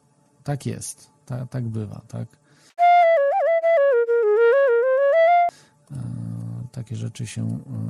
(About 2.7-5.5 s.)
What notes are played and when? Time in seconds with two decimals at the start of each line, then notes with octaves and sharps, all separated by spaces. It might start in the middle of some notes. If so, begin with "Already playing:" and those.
2.79 F5
3.03 E5
3.17 C#5
3.32 G5
3.41 C#5
3.47 E5
3.62 E5
3.77 C#5
3.92 A#4
4.07 A#4
4.23 G#4
4.37 A#4
4.53 C#5
4.68 A#4
4.83 C5
4.98 C#5
5.13 E5
5.28 F5